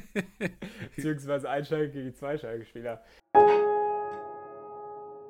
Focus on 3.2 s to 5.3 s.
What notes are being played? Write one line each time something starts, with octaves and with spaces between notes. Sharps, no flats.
G#4 G#5